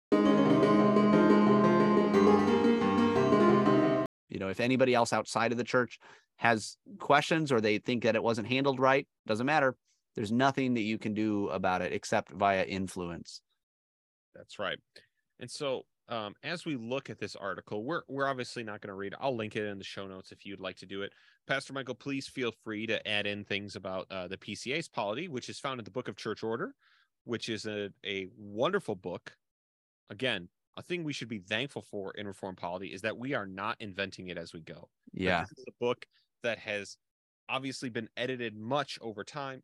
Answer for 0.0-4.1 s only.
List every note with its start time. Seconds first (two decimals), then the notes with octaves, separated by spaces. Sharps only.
0.12 G#3 D#4
0.25 C#4
0.29 D#3
0.37 C#4
0.45 C3 D#4
0.63 G#3 D#4
0.79 C3
0.96 G#3
1.13 F3 D#4
1.30 G#3
1.46 C3
1.64 F3
1.80 G#3
1.97 G#3
2.14 G2 G4
2.27 G#4
2.31 G3
2.39 G4
2.47 A#3
2.64 A#3
2.81 G2
2.98 A#3
3.15 C3 G4
3.32 G#3
3.40 F4
3.49 C3
3.65 C3 D#4
3.83 C3